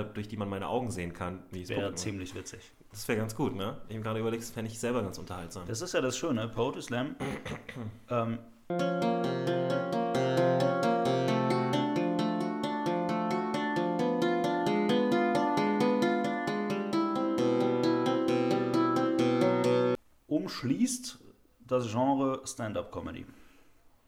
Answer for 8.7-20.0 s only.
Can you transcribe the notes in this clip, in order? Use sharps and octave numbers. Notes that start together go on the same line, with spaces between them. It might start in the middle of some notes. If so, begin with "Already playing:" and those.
Already playing: F3
C#4
A#3
C3
F3
C#4
A#3
C3
F3
C#4
A#3
C3
A3
F#4
D4
F3
A3
F#4
D4
F3
A3
F#4
D4
F3
B3
F4
D4
G#3
B3
F4
D4
G#3
B3
F4
D4
G#3
G3
E4
C4
B2
G3
E4
C4
B2
G3
E4
C4
B2
F#3
B2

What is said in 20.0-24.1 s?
umschließt das Genre Stand-Up-Comedy.